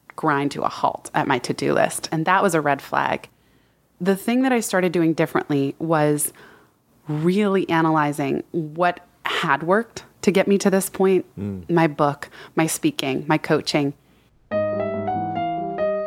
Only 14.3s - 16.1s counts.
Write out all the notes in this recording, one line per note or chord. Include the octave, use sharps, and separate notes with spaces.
G#2 D#5
G3
E5
G#2
F#5
E3
E3 F5
G3
G3 D#5